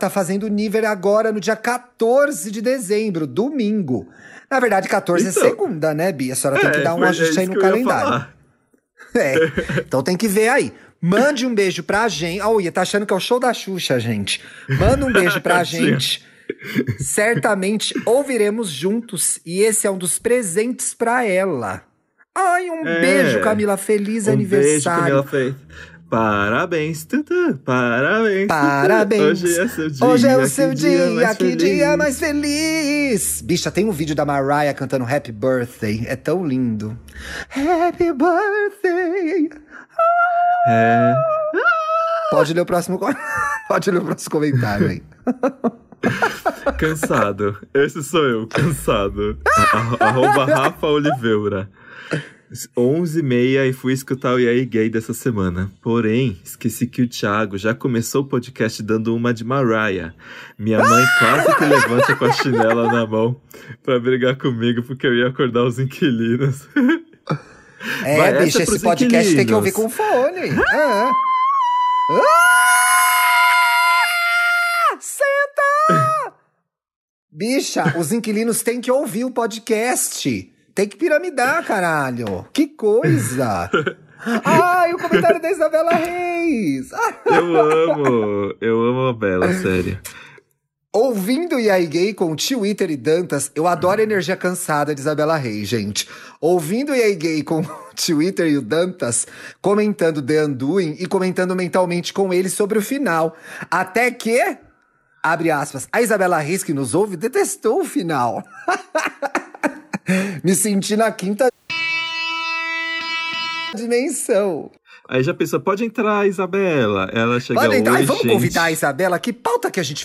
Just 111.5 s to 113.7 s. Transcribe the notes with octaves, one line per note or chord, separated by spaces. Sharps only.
E4
E4
E4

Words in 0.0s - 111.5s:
tá fazendo nível agora no dia 14 de dezembro, domingo. Na verdade, 14 é Então. segunda, né, Bia? A senhora tem que É, dar um é ajuste aí isso no calendário. É. Então tem que ver aí. Mande um beijo pra gente. Olha, tá achando que é o show da Xuxa, gente. Manda um beijo pra gente. Certamente ouviremos juntos. E esse é um dos presentes pra ela. Ai, um É. beijo, Camila. Feliz Um beijo, aniversário. Camila Freitas. Parabéns, Tutu. Parabéns. Tutu. Parabéns. Hoje é seu dia. Hoje é o seu dia, mais que feliz. dia mais feliz. Bicha, tem um vídeo da Mariah cantando Happy Birthday. É tão lindo. Happy Birthday. É. Pode ler o próximo, Pode ler o próximo comentário aí. Cansado. Esse sou eu, cansado. Arro- Arroba Rafa Oliveira. 11 e meia e fui escutar o EA Gay dessa semana. Porém, esqueci que o Thiago já começou o podcast dando uma de Mariah. Minha mãe quase que levanta com a chinela na mão pra brigar comigo porque eu ia acordar os inquilinos. É, Vai, bicho, é esse podcast tem que inquilinos. ouvir com fone. É. Ah! Senta! Bicha, os inquilinos têm que ouvir o podcast. Tem que piramidar, caralho. Que coisa! Ai, o comentário da Isabela Reis! Ah, Eu amo, eu amo a Bela, sério. Ouvindo o IAI Gay com o Twitter e Dantas, eu adoro a energia cansada de Isabela Reis, gente. Ouvindo o IAI Gay com o Twitter e o Dantas, comentando The Undoing e comentando mentalmente com ele sobre o final. Até que, abre aspas, a Isabela Reis que nos ouve detestou o final. Me senti na quinta